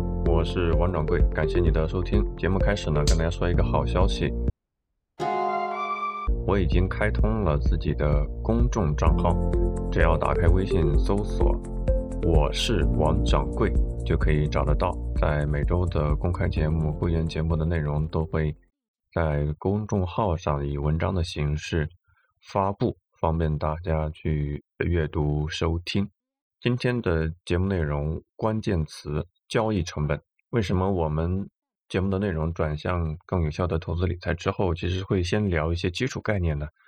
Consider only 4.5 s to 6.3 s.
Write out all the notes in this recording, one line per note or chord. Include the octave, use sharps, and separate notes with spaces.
G#3 F#4 F5
D6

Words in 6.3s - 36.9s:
我已经开通了自己的公众账号，只要打开微信搜索“我是王掌柜”，就可以找得到。在每周的公开节目、会员节目的内容都会在公众号上以文章的形式发布，方便大家去阅读收听。今天的节目内容关键词。交易成本，为什么我们节目的内容转向更有效的投资理财之后，其实会先聊一些基础概念呢？